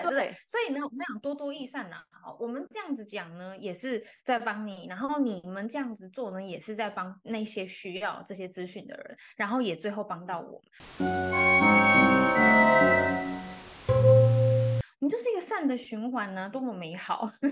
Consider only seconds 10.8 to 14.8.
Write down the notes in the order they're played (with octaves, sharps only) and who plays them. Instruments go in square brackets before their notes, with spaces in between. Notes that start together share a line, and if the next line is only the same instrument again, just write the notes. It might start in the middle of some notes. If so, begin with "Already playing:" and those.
[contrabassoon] F#2 [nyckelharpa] F#5
[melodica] F4 [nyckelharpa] C#5 G5 [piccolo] C#7
[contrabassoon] G#2 [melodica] C4 D#4
[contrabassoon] C2
[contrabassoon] D2 [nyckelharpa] E5 F#5 [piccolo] B6
[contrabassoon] F#2
[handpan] A#2 [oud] C4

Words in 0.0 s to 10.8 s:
对不对？所以呢，我们讲多多益善呐，好，我们这样子讲呢，也是在帮你，然后你们这样子做呢，也是在帮那些需要这些资讯的人，然后也最后帮到我们，